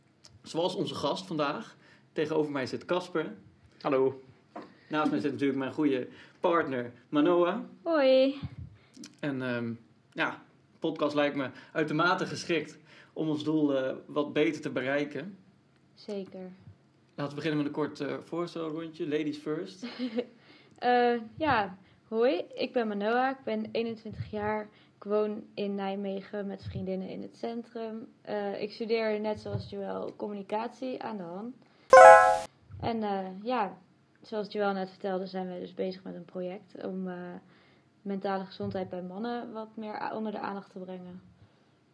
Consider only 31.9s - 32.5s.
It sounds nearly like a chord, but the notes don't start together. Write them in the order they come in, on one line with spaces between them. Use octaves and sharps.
C5 F#5 E5 G#5